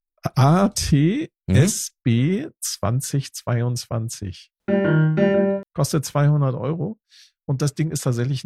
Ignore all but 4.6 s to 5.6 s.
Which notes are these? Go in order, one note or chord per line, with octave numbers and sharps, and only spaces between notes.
G3
D#3
G3
G3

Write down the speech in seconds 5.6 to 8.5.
Kostet 200 Euro. Und das Ding ist tatsächlich